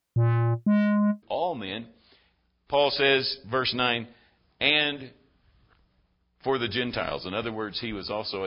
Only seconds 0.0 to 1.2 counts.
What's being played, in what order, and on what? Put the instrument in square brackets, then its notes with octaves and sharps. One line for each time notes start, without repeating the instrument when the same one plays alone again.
[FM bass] A#2
G#3